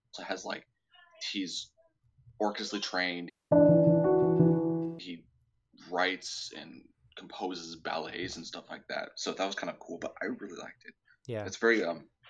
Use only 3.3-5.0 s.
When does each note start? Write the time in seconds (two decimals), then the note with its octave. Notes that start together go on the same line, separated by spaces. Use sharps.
3.51 E3 D4
3.68 E3
3.87 E3
4.04 F#4
4.22 E3
4.39 E3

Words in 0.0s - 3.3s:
has like he's orchestrally trained.